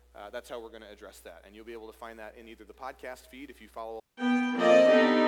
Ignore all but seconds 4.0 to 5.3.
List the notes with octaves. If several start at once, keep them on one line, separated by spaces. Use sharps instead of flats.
B3 G5
F3 A#3 C4 A4 D5 D#5
B3 D4 D#4 G4 A4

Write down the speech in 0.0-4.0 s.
uh, that's how we're going to address that. And you'll be able to find that in either the podcast feed if you follow